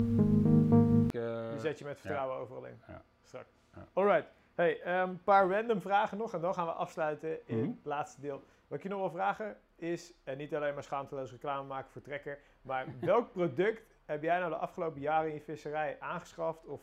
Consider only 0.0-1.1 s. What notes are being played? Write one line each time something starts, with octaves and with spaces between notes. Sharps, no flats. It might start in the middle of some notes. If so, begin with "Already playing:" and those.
Already playing: G#2 A#3
D#3 G#3
D#3 A#3
G#2 A#3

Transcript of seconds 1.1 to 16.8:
die zet je met vertrouwen overal in. Ja. Strak. Ja. Alright. Hey, een um, paar random vragen nog en dan gaan we afsluiten in Mhm. het laatste deel. Wat ik je nog wil vragen is, en niet alleen maar schaamteloos reclame maken voor Trekker, maar welk product heb jij nou de afgelopen jaren in je visserij aangeschaft of